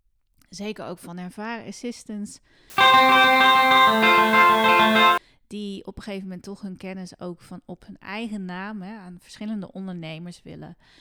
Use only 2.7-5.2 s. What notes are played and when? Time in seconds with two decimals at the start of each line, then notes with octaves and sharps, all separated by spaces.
2.78 G4 C5
2.94 C4
3.09 G4 C5
3.24 C4
3.40 G4 C5
3.55 C4
3.71 G4 C5
3.87 A3
4.02 F4 A4 C5
4.18 A3
4.33 F4 A4 C5
4.49 A3
4.64 F4 A4 C5
4.79 A3
4.95 F4 A4 C5